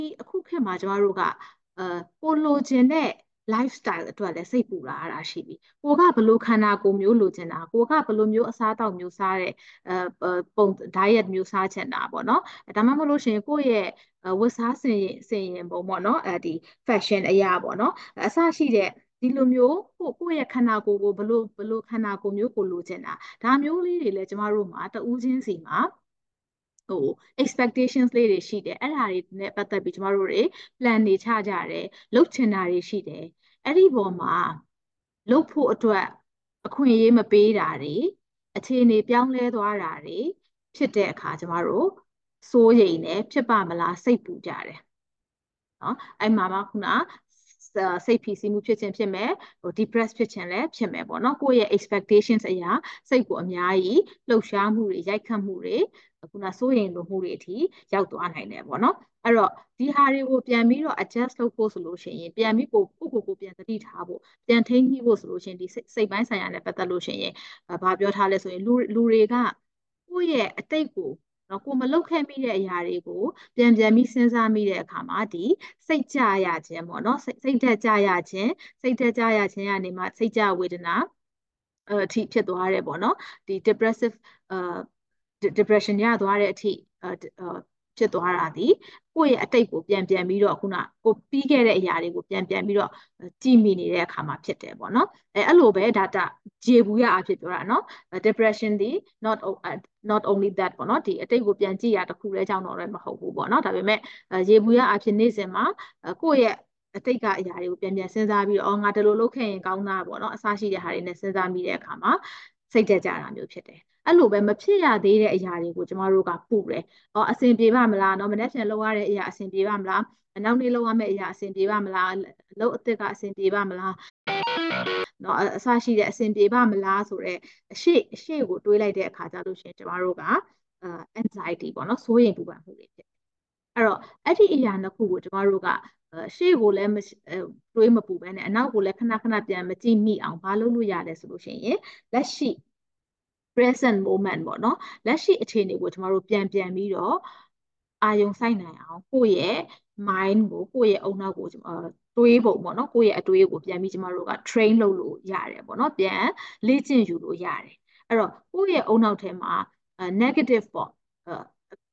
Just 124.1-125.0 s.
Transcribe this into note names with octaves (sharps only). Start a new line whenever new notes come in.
E2 G4
B4 A#5
E4
B1
F#4 A#4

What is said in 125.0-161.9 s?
နော်အဆရှိတဲ့အဆင်ပြေပါမလားဆိုတော့အရှိအရှိကိုတွေးလိုက်တဲ့အခါကျလို့ရှိရင်ကျမတို့ကအာ anxiety ပေါ့နော်စိုးရိမ်ပူပန်မှုတွေဖြစ် အဲ့တော့အဲ့ဒီအရာနှစ်ခုကိုကျမတို့ကရှေ့ကိုလည်းတွေးမပူပဲနဲ့အနောက်ကိုလည်းခဏခဏပြန်မကြည့်မိအောင်ဘာလုပ်လို့ရလဲဆိုလို့ရှိရင်လက်ရှိ present moment ပေါ့နော်လက်ရှိအခြေအနေကိုကျမတို့ပြန်ပြန်ပြီးတော့ အာယုံစိုက်နိုင်အောင်ကိုယ့်ရဲ့ mind ကိုကိုယ့်ရဲ့အုံနောက်ကို တွေးပုံပေါ့နော်ကိုယ့်ရဲ့အတွေးကိုပြန်ပြီးကျမတို့က train လုပ်လို့ရတယ်ပေါ့နော်ပြန် လေ့ကျင့်ယူလို့ရတယ်အဲ့တော့ကိုယ့်ရဲ့အုံနောက်ထဲမှာ negative ပေါ့